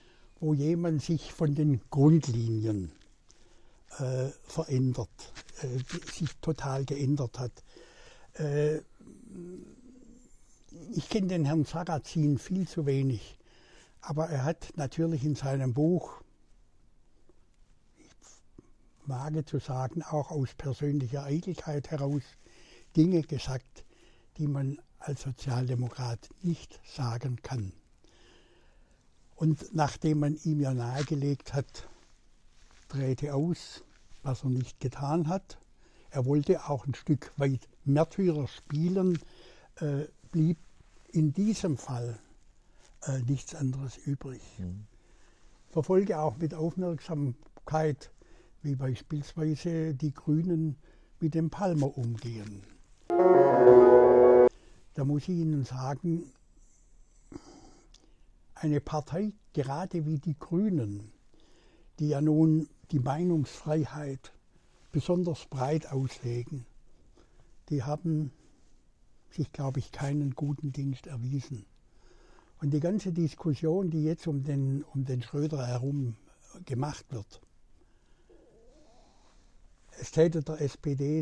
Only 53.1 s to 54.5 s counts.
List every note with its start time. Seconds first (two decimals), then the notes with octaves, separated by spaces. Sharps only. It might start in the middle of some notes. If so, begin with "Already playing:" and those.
Already playing: F4 G#4
53.19 F#3
53.35 C#3
53.51 B2
53.58 F#4
53.67 B2 F4
53.79 G#4
53.85 A#4
53.91 B4
54.04 C#5
54.16 B4
54.23 C#5
54.32 B4